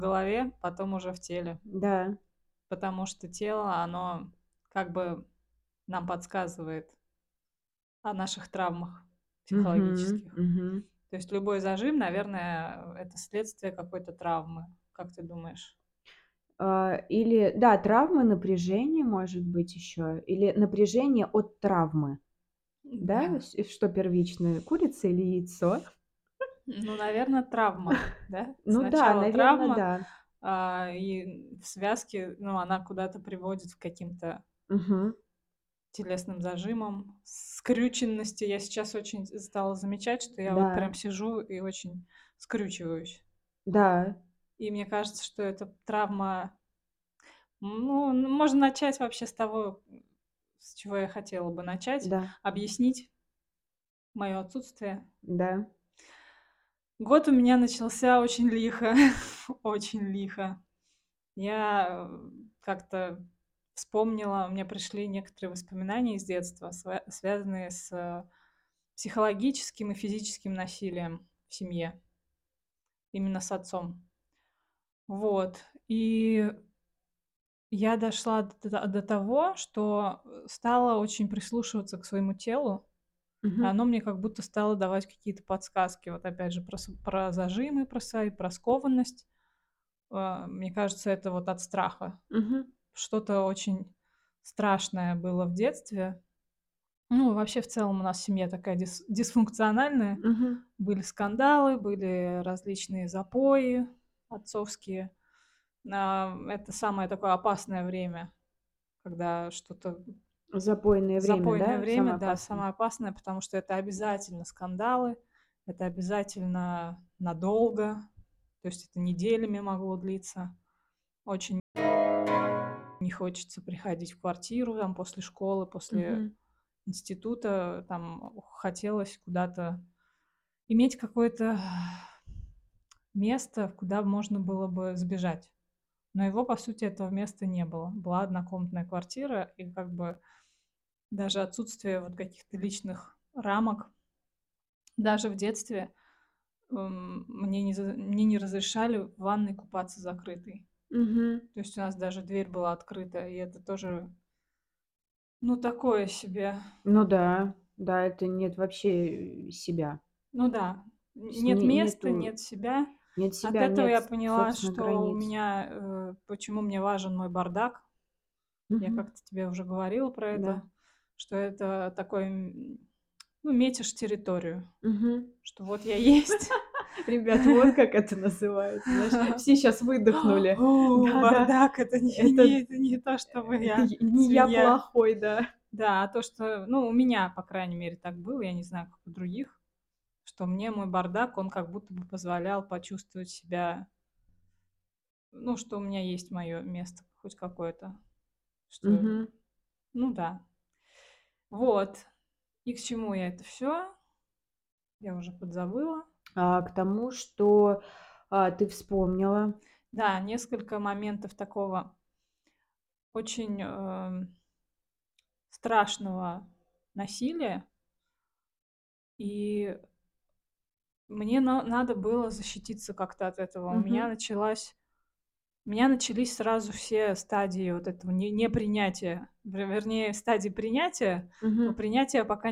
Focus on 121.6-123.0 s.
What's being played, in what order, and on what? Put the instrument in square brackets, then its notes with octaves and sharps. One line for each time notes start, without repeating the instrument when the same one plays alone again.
[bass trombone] G#2 [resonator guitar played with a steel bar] E3 A#3 D#4
[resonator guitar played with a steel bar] B2 G#3 C#4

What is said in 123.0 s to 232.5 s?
не хочется приходить в квартиру там после школы, после Мгм. института, там хотелось куда-то иметь какое-то место, куда можно было бы сбежать. Но его, по сути, этого места не было. Была однокомнатная квартира, и как бы даже отсутствие вот каких-то личных рамок, даже в детстве м, мне не, мне не разрешали в ванной купаться закрытой. Мгм. То есть у нас даже дверь была открыта, и это тоже, ну, такое себе. Ну да, да, это нет вообще э, себя. Ну да, То н- есть нет не- места, нету, нет себя. нет От себя, этого я нет поняла, собственных что у границ. меня, э, почему мне важен мой бардак. Я Мгм. как-то тебе уже говорила про это, Да. что это такой, м, ну, метишь территорию, Мгм. что вот я есть. Ребят, вот как это называется. Знаешь, все сейчас выдохнули. О, Да, да. Бардак, это не, Это- не- это не то, чтобы Это я не я плохой, да. Да, а то, что, ну, у меня, по крайней мере, так было, я не знаю, как у других, что мне мой бардак, он как будто бы позволял почувствовать себя, ну, что у меня есть мое место хоть какое-то. Что, Мгм. ну да. Вот. И к чему я это все? Я уже подзабыла. А, к тому, что а, ты вспомнила. Да, несколько моментов такого очень эм, страшного насилия. И мне на- надо было защититься как-то от этого. У меня началась у меня начались сразу все стадии вот этого не непринятия, вер вернее, стадии принятия, но Мгм. принятие пока